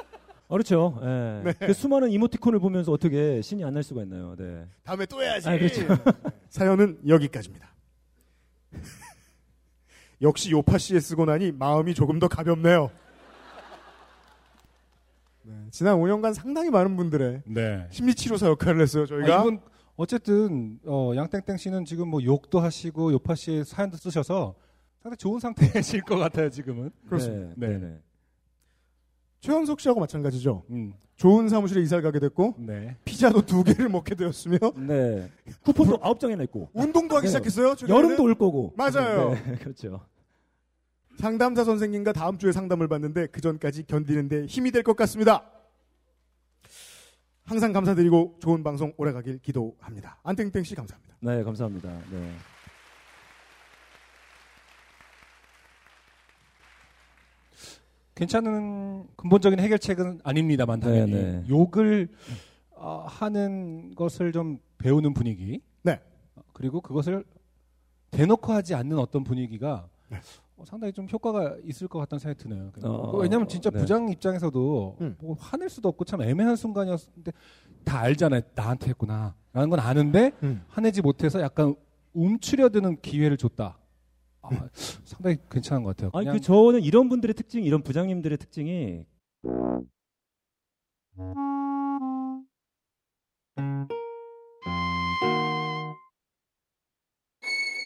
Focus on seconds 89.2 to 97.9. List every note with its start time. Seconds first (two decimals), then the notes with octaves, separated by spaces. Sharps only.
89.45 B1
91.15 F#2
91.35 C#4
92.00 C4
93.58 C#3
93.90 A#4
94.66 F2 C6
95.22 D#3 A#3 F#4
97.45 C#7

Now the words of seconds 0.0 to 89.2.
그렇죠. 예. 네. 그 수많은 이모티콘을 보면서 어떻게 신이 안 날 수가 있나요? 네. 다음에 또 해야지. 아, 그렇죠. 사연은 여기까지입니다. 역시 요파 씨에 쓰고 나니 마음이 조금 더 가볍네요. 네, 지난 5년간 상당히 많은 분들의 네. 심리치료사 역할을 했어요. 저희가 아, 이분 어쨌든 어, 양땡땡 씨는 지금 뭐 욕도 하시고 요파 씨의 사연도 쓰셔서 상당히 좋은 상태이실 것 같아요 지금은. 그렇습니다. 네. 네. 최현석 씨하고 마찬가지죠. 음. 좋은 사무실에 이사를 가게 됐고 네. 피자도 두 개를 먹게 되었으며 네. 쿠폰도 아홉 장이나 있고. 운동도 하기 네. 시작했어요. 최근에는. 여름도 올 거고. 맞아요. 네, 그렇죠. 상담사 선생님과 다음 주에 상담을 받는데 그 전까지 견디는데 힘이 될 것 같습니다. 항상 감사드리고 좋은 방송 오래 가길 기도합니다. 안땡땡 씨 감사합니다. 네, 감사합니다. 네. 괜찮은 근본적인 해결책은 아닙니다만 당연히 네, 네. 욕을 어, 하는 것을 좀 배우는 분위기. 네. 어, 그리고 그것을 대놓고 하지 않는 어떤 분위기가 어, 상당히 좀 효과가 있을 것 같다는 생각이 드네요. 어, 왜냐하면 진짜 네. 부장 입장에서도 음. 뭐 화낼 수도 없고 참 애매한 순간이었는데 다 알잖아요. 나한테 했구나. 라는 건 아는데 음. 화내지 못해서 약간 움츠려드는 기회를 줬다. 아, 상당히 괜찮은 것 같아요. 아니, 그 저는 이런 분들의 특징, 이런 부장님들의 특징이